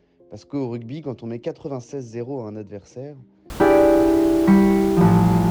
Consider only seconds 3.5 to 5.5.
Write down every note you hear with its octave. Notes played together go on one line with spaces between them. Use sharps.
D4 E4 G4 G#4 D5
G3 C#6 B6 C#7
A1 F3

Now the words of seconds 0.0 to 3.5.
Parce qu'au rugby, quand on met 96-0 à un adversaire,